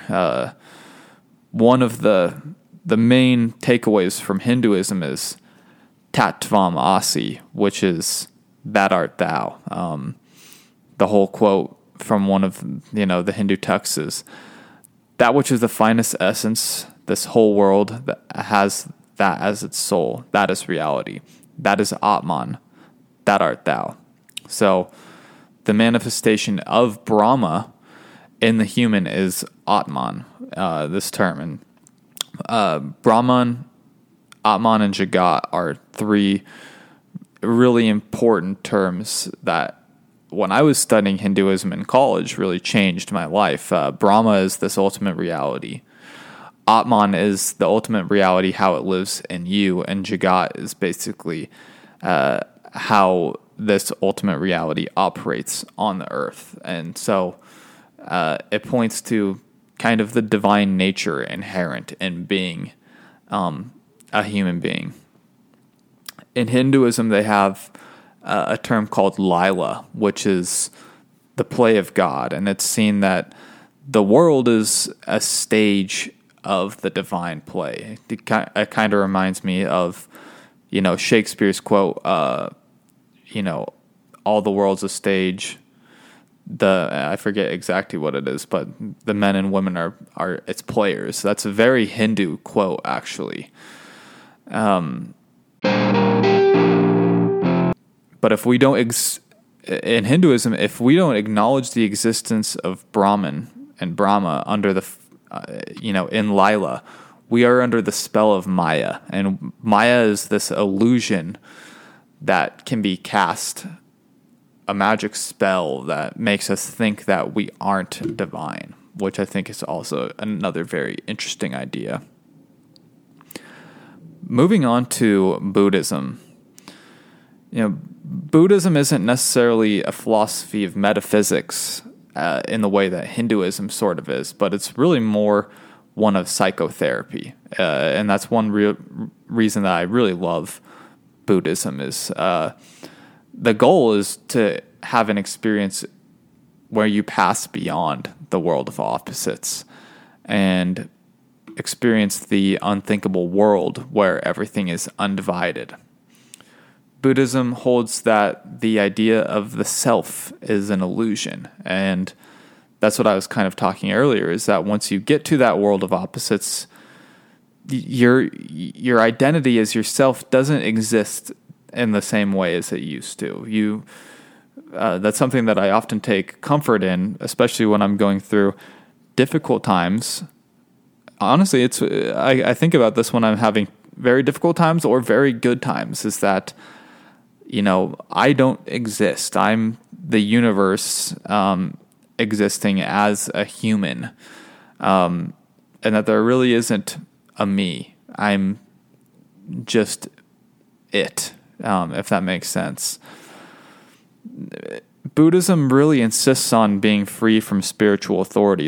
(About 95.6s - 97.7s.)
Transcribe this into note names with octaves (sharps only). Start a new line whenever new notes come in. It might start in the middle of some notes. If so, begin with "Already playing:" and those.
A#2 G3 A#3 D4 C5
A#4
G4
A#2 F3 A#3 D4
F2 C3 F3 C4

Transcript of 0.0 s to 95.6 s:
Uh, one of the the main takeaways from Hinduism is Tattvam Asi, which is that art thou. Um, the whole quote from one of you know the Hindu texts is that which is the finest essence, this whole world that has that as its soul, that is reality. That is Atman. That art thou. So the manifestation of Brahma in the human is Atman, uh, this term. And uh, Brahman, Atman, and Jagat are three really important terms that when I was studying Hinduism in college really changed my life. Uh, Brahma is this ultimate reality. Atman is the ultimate reality, how it lives in you, and Jagat is basically uh, how this ultimate reality operates on the earth. And so uh, it points to kind of the divine nature inherent in being um, a human being. In Hinduism, they have uh, a term called Lila, which is the play of God. And it's seen that the world is a stage of the divine play. It, kind of reminds me of, you know, Shakespeare's quote, uh, you know, all the world's a stage, the I forget exactly what it is, but the men and women are are its players. That's a very Hindu quote, actually. Um,